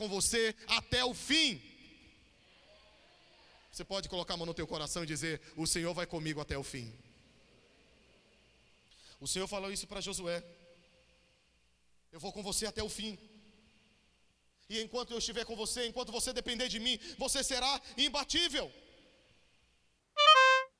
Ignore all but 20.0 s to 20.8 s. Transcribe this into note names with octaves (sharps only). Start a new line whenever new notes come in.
D5
D#5
C5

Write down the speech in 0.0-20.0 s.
com você até o fim. Você pode colocar a mão no teu coração e dizer: O Senhor vai comigo até o fim. O Senhor falou isso para Josué. Eu vou com você até o fim. E enquanto eu estiver com você, enquanto você depender de mim, você será imbatível.